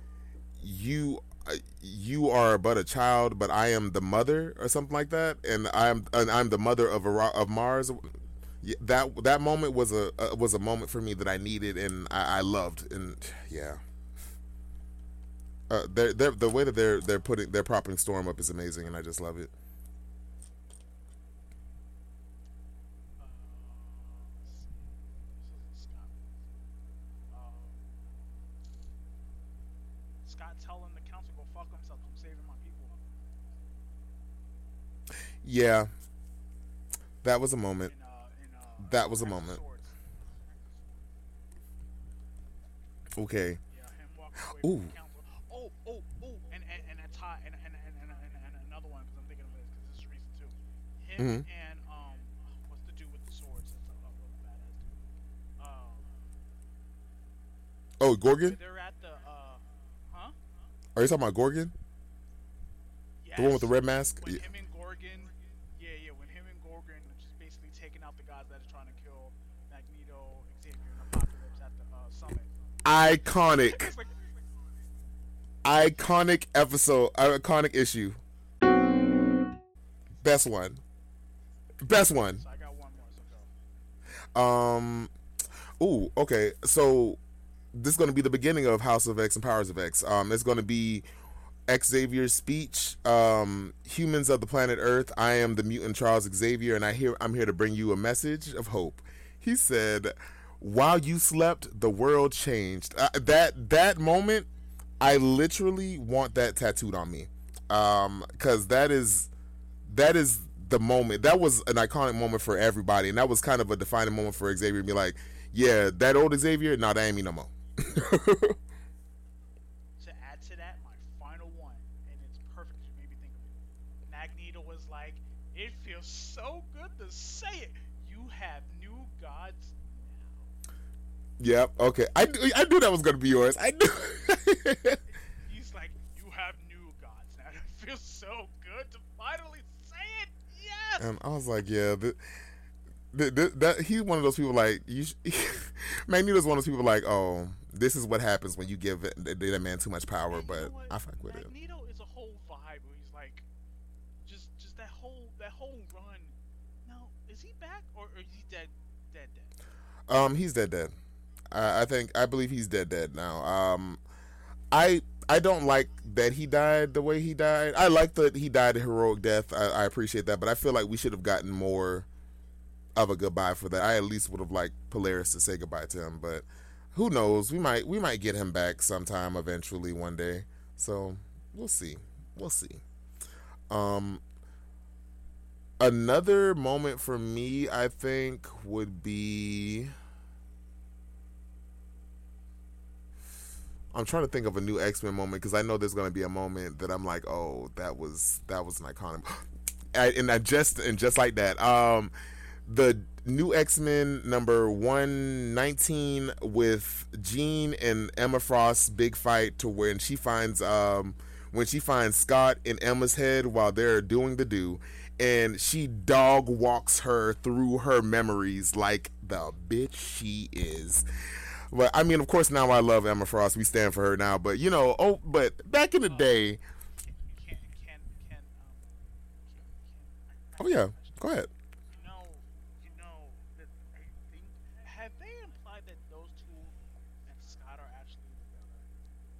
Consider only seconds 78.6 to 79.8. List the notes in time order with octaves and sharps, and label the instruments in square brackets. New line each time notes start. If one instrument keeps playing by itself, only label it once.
[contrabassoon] B1 [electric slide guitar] C4 [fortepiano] F#4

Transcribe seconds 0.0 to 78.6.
you uh, you are but a child, but I am the mother or something like that, and I am and I'm the mother of a, of Mars. That that moment was a uh, was a moment for me that I needed and I, I loved, and yeah. Uh, they're, they're, the way that they're they're putting they're propping Storm up is amazing, and I just love it. Yeah, that was a moment. In, uh, in, uh, that was a moment. Okay. Yeah, Ooh. Oh, oh, oh, and and and a tie, and and and, and, and, and another one because I'm thinking of this because this is recent too. Him mm-hmm. and um, what's the dude with the swords? That's a, a badass dude. Um, oh, Gorgon. They're at the uh, huh? Are you talking about Gorgon? The one with the red mask. When Yeah. him and Gorgon, yeah, yeah, when him and Gorgon are just basically taking out the guys that are trying to kill Magneto, Xavier, and Apocalypse at the uh, summit. Iconic, like, iconic episode, uh, iconic issue.